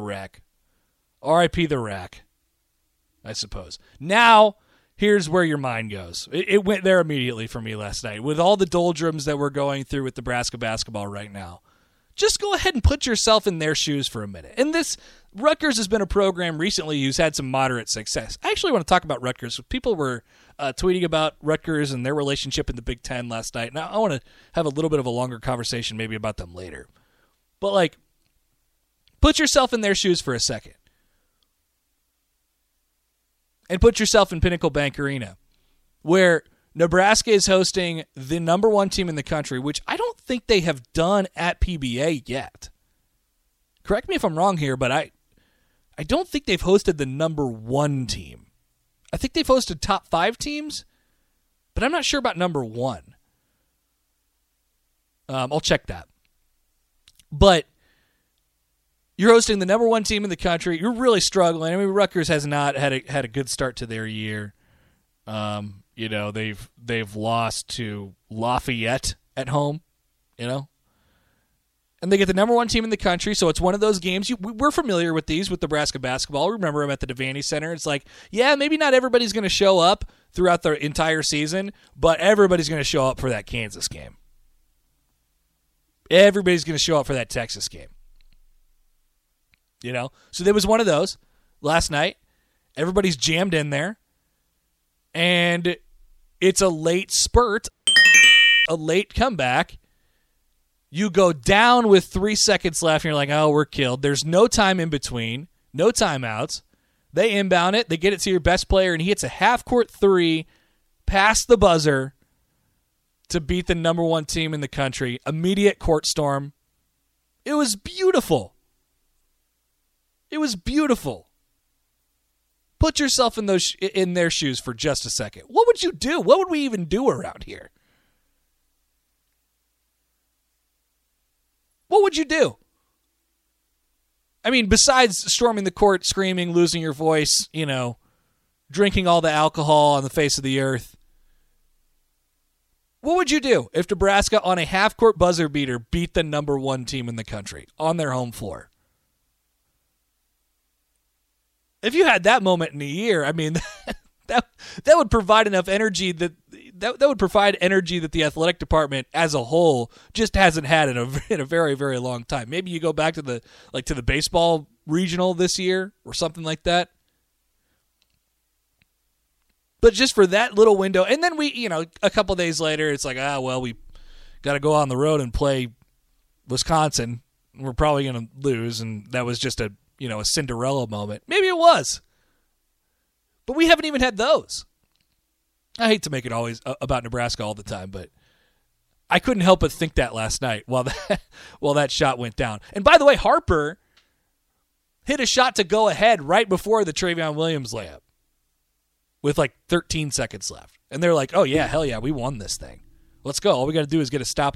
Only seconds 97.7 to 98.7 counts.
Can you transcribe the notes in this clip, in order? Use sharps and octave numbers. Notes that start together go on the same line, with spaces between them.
G7
A#6
E7
D7
F#7